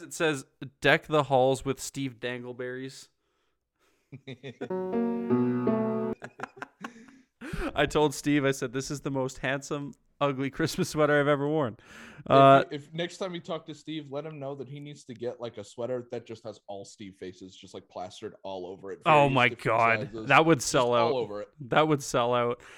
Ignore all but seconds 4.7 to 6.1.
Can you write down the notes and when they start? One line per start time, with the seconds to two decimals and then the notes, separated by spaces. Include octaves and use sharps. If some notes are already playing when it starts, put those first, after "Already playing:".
Already playing: F#3
4.93 A#3
5.30 B2
5.67 A3